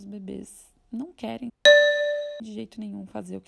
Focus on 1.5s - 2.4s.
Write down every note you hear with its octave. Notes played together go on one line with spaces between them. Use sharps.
D5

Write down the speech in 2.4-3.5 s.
de jeito nenhum fazer o que